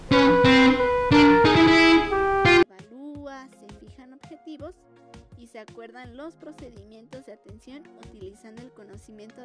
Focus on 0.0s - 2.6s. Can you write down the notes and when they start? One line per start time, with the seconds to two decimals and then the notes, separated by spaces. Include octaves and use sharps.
0.11 C#4 B4
0.45 C4
0.78 B4
1.12 D4 A#4
1.45 D#4 G#4
1.56 E4
1.68 E4
2.12 G4
2.45 F4